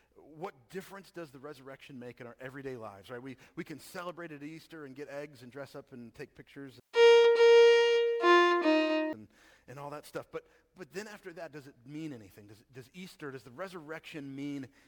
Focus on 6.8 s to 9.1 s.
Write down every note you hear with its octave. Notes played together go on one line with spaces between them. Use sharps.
A#4
A#4
F4
D#4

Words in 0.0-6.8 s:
What difference does the resurrection make in our everyday lives, right? We, we can celebrate at Easter and get eggs and dress up and take pictures